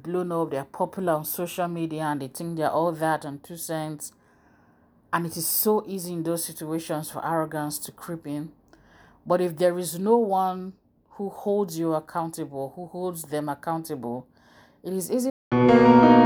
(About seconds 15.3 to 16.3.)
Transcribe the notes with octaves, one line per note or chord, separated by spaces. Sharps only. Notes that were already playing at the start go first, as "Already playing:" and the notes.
B2
A#3
A#4
D#4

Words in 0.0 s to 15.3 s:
blown up they're popular on social media and they think they're all that and two cents and it is so easy in those situations for arrogance to creep in. But if there is no one who holds you accountable, who holds them accountable, it is easy